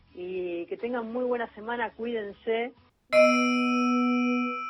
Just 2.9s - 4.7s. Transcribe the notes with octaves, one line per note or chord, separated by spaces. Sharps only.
B3 D#5 E6 D7 D#7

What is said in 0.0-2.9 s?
y que tengan muy buena semana. Cuídense